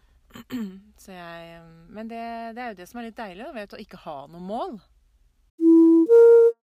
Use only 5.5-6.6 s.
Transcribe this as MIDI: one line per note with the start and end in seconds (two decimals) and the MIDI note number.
5.60 6.06 64
6.08 6.47 70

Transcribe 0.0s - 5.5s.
Så jeg Men det, det er jo det som er litt deilig, vet, å ikke ha noe mål.